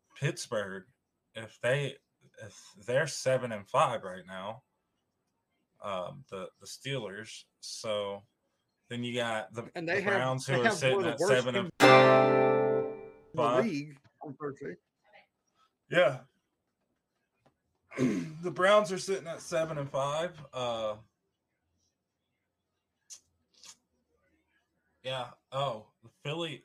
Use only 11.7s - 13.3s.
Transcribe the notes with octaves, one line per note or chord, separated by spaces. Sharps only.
G#2 C3 A3 D4 G4 C5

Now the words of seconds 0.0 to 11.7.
Pittsburgh. If they if they're seven and five right now, um, the the Steelers. So then you got the, And they the have, Browns who are sitting at seven and